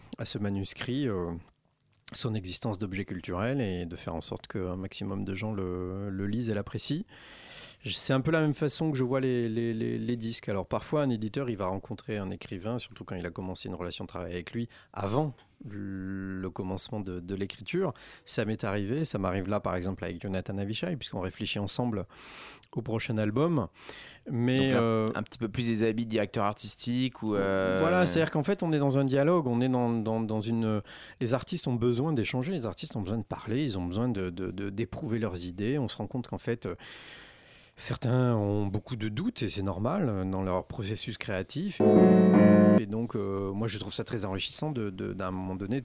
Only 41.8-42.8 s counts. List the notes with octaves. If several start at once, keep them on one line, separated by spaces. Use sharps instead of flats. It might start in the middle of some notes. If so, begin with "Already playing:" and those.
Already playing: G#2 A3 F#4
F#3
G#2